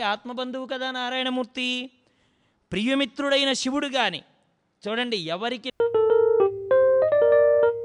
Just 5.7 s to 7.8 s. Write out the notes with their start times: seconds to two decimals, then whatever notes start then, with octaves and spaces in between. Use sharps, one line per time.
5.80 A#4
5.95 A4
6.10 A#4
6.40 G4
6.71 C5
7.02 D#5
7.12 D5
7.22 A#4
7.32 D5
7.63 A#4